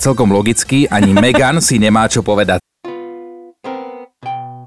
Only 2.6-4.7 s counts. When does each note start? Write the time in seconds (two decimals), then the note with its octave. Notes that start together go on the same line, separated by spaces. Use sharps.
2.85 B3 F4
3.64 B3 C4 A#4
4.23 B2 G5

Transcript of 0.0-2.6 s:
celkom logicky, ani Megan si nemá čo povedať